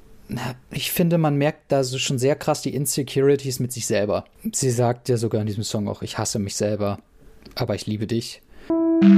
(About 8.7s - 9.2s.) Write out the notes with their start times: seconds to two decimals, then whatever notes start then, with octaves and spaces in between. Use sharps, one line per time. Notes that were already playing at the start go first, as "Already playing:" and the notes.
Already playing: E4
9.02 G3